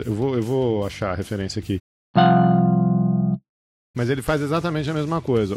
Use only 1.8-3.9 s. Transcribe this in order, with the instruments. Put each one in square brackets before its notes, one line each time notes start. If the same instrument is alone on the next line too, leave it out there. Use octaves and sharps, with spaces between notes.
[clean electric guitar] C2 F3 F5 F#5